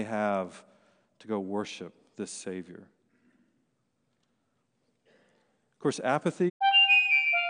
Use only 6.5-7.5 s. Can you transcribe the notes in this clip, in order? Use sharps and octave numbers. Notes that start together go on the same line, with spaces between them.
G5
F7
D#7
D7
F5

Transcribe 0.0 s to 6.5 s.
have to go worship this Savior. Of course, apathy,